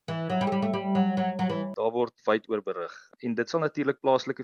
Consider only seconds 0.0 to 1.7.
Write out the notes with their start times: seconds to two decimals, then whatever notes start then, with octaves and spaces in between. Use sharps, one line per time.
0.08 E3
0.30 F#3
0.41 G3
0.47 A3
0.52 G3
0.62 A3
0.74 G3
0.95 F#3
1.17 F#3
1.39 F#3
1.49 E3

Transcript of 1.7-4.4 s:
Daar word wyd oor berig en dit sal natuurlik plaaslike